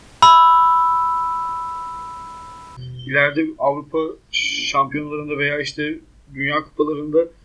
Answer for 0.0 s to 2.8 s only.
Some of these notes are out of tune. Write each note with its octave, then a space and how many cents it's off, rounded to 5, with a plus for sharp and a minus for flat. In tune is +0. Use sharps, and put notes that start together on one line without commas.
B5 +0 E6 +0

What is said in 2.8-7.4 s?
ileride Avrupa şampiyonlarında veya işte Dünya Kupalarında